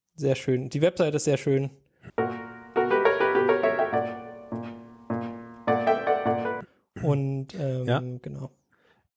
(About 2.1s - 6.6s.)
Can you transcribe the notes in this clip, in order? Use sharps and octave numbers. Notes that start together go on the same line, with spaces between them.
A#2 F#4 A#4
B2 F#4 A#4
G4 B4
A#4 C#5
G4 B4
B2 G4 B4
A#4 C#5
C#5 E5
E5 G5
A#2 D5 F#5
A#2
A#2
A#2 D5 F#5
E5 G5
D5 F#5
A#2 D5 F#5
B4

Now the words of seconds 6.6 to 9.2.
Und ähm, Ja. genau.